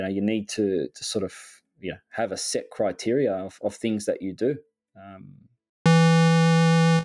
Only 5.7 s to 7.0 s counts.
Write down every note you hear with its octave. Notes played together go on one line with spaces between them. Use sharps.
E3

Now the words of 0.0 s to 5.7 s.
know, you need to to sort of you know have a set criteria of, of things that you do. Um,